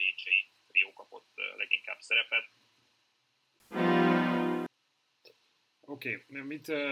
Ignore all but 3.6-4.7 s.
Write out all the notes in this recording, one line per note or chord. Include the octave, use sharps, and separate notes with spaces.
F3 G3 B3 D#4 F4